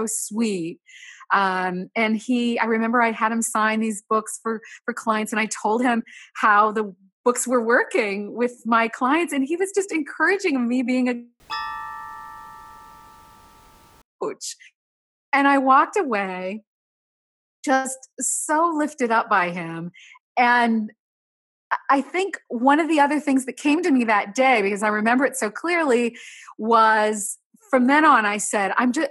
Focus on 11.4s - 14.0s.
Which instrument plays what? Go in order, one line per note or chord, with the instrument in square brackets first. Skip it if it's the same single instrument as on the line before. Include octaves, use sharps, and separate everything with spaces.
[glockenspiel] A5 A#5 D6 E6 A6 A#6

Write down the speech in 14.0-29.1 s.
coach. And I walked away just so lifted up by him. And I think one of the other things that came to me that day, because I remember it so clearly, was from then on i said i'm just